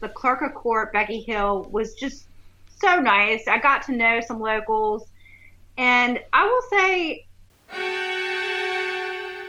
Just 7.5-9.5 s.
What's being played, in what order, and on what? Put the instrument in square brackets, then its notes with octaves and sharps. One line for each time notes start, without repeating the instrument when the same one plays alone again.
[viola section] F#4 G#4 F#5 G5 A5